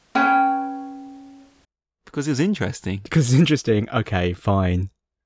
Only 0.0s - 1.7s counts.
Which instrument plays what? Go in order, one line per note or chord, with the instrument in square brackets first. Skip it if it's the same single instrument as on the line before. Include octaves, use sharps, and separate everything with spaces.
[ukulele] C#4 B4 C#5 G5